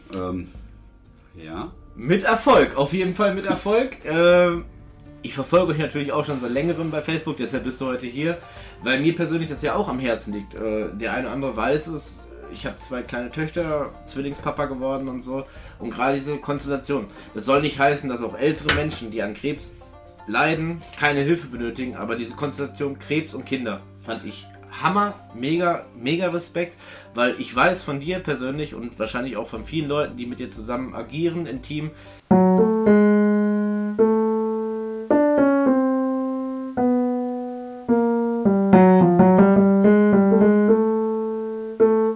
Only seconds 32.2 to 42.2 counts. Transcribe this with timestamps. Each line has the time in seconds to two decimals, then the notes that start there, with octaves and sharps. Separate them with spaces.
32.31 F#3
32.58 A3
32.86 G#3
33.99 A3
35.10 D4
35.38 C#4
35.66 C4
36.77 B3
37.89 A#3
38.45 G3
38.73 F#3
39.01 F3
39.19 F#3
39.38 G3
39.56 G3
39.84 G#3
40.13 G3
40.31 A3
40.41 G#3
40.68 A3
41.80 A3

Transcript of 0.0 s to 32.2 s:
Ähm, ja. Mit Erfolg, auf jeden Fall mit Erfolg. ähm, ich verfolge euch natürlich auch schon seit längerem bei Facebook, deshalb bist du heute hier, weil mir persönlich das ja auch am Herzen liegt. Äh, der eine oder andere weiß es. Ich habe zwei kleine Töchter, Zwillingspapa geworden und so. Und gerade diese Konstellation. Das soll nicht heißen, dass auch ältere Menschen, die an Krebs leiden, keine Hilfe benötigen, aber diese Konstellation Krebs und Kinder fand ich Hammer, mega, mega Respekt, weil ich weiß von dir persönlich und wahrscheinlich auch von vielen Leuten, die mit dir zusammen agieren im Team,